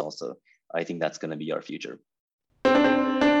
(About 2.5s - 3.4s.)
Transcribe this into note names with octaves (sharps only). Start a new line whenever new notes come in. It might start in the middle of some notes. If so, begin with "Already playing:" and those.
C4
D4
C4
D4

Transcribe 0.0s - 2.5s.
Also, I think that's going to be our future.